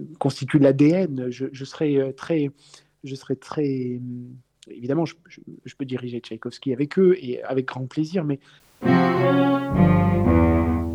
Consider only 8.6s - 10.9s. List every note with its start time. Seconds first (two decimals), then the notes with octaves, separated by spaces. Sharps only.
8.84 C3 F3 C4 F#4
9.22 C#4
9.71 G1 G2 F3
10.26 E2